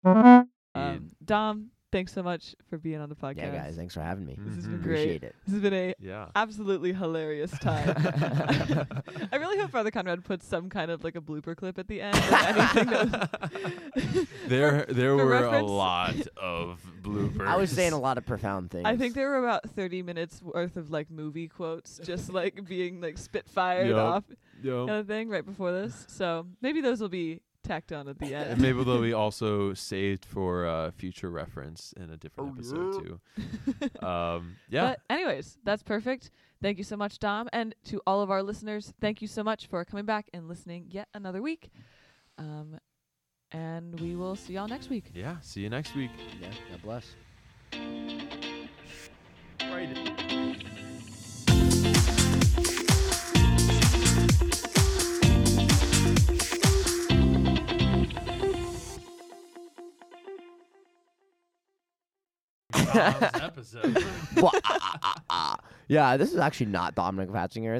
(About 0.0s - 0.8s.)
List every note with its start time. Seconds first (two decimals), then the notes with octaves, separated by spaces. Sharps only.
0.06 F#3
0.14 A3
0.23 B3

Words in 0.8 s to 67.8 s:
Um, Dom, thanks so much for being on the podcast. yeah, guys, thanks for having me. This has been Mhm. great. Appreciate it. This has been a yeah. absolutely hilarious time. I really hope Father Conrad puts some kind of like a blooper clip at the end or anything. That There there for were a lot of bloopers. I was saying a lot of profound things. I think there were about 30 minutes worth of like movie quotes just like being like spitfired Yup. off Yo. kind of thing right before this. So maybe those will be tacked on at the end. And maybe they'll be also saved for uh, future reference in a different Oh, episode too. Um, yeah. But anyways, that's perfect. Thank you so much, Dom, and to all of our listeners, thank you so much for coming back and listening yet another week. Um, and we will see y'all next week. yeah. See you next week. Yeah, God bless. episode. Well, ah, ah, ah, ah. Yeah, this is actually not Dominic Fatzinger.